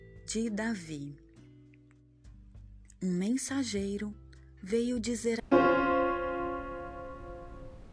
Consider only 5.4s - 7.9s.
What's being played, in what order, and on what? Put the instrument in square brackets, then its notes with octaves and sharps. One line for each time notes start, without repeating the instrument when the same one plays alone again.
[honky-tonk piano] C#4 F4 C5